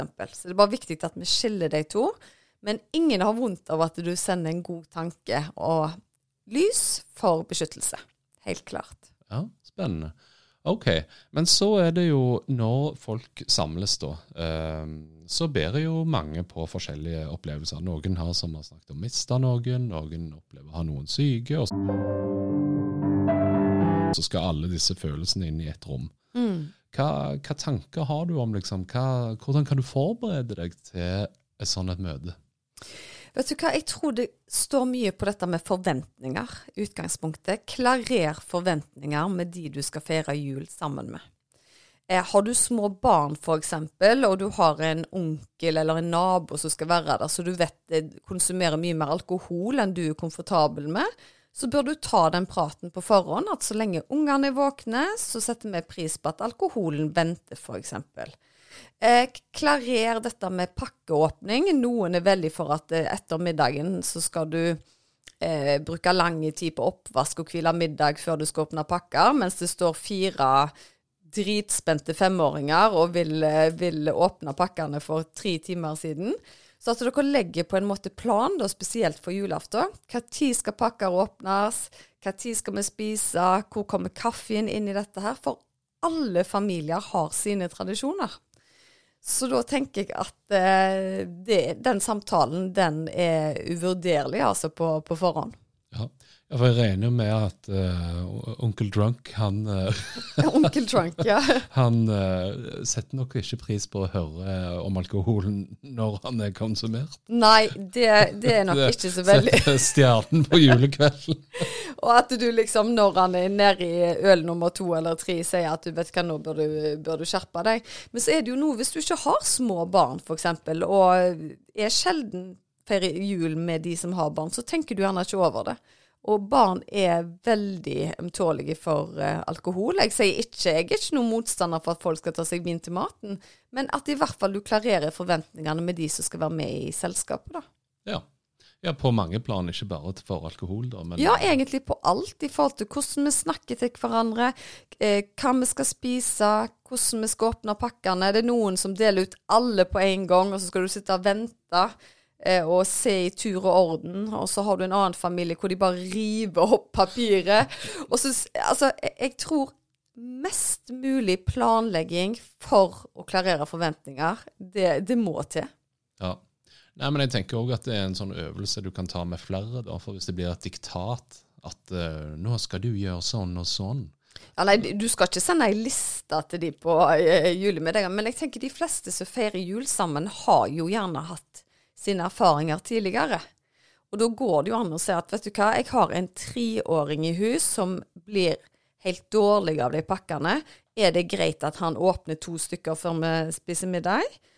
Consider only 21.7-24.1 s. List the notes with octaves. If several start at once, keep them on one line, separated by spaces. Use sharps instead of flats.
G2
C5
G2
D5
G2
D3
D3
G2
G2 E5
G2
E3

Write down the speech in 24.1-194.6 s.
så skal alle disse følelsene inn i et rom. Hva, hva tanker har du om liksom, hva, hvordan kan du forberede deg til et sånt et møte? Vet du hva, jeg tror det står mye på dette med forventninger utgangspunktet. Klarer forventninger med de du skal feire jul sammen med. Eh, har du små barn f.eks., og du har en onkel eller en nabo som skal være der, så du vet det konsumerer mye mer alkohol enn du er komfortabel med, så bør du ta den praten på forhånd, at så lenge ungene er våkne, så setter vi pris på at alkoholen venter, f.eks. Eh, klarer dette med pakkeåpning. Noen er veldig for at eh, etter middagen så skal du eh, bruke lang tid på oppvask og hvile middag før du skal åpne pakker, mens det står fire dritspente femåringer og vil, eh, vil åpne pakkene for tre timer siden. Så at dere legger på en måte plan, da, spesielt for julaften. Når skal pakker åpnes? Når skal vi spise? Hvor kommer kaffen inn i dette her? For alle familier har sine tradisjoner. Så da tenker jeg at eh, det, den samtalen, den er uvurderlig, altså, på, på forhånd. Ja. for jeg regner jo med at uh, onkel Drunk, han, eh, Onkel Drunk, ja. han uh, setter nok ikke pris på å høre om alkoholen når han er konsumert. Nei, det, det er nok ikke så veldig Setter stjernen på julekvelden. Og at du liksom, når han er nede i øl nummer to eller tre, sier at du vet hva, nå bør du, bør du skjerpe deg. Men så er det jo noe, hvis du ikke har små barn f.eks., og er sjelden feirer jul med de som har barn, så tenker du gjerne ikke over det. Og barn er veldig ømtålige for uh, alkohol. Jeg sier ikke, jeg er ikke noen motstander for at folk skal ta seg vin til maten, men at i hvert fall du klarerer forventningene med de som skal være med i selskapet, da. Ja. ja, på mange plan, ikke bare for alkohol, da. Men Ja, egentlig på alt, i forhold til hvordan vi snakker til hverandre, eh, hva vi skal spise, hvordan vi skal åpne pakkene. Det er noen som deler ut alle på en gang, og så skal du sitte og vente og se i tur og orden. Og så har du en annen familie hvor de bare river opp papiret. Og så, altså, jeg, jeg tror mest mulig planlegging for å klarere forventninger, det, det må til. Ja. Nei, men jeg tenker òg at det er en sånn øvelse du kan ta med flere. da, for Hvis det blir et diktat at uh, 'nå skal du gjøre sånn og sånn'. Ja, nei, du skal ikke sende ei liste til de på uh, julemiddagen, men jeg tenker de fleste som feirer jul sammen, har jo gjerne hatt sine erfaringer tidligere. Og da går det jo an å si at vet du hva, jeg har en treåring i hus som blir helt dårlig av de pakkene. Er det greit at han åpner to stykker før vi spiser middag?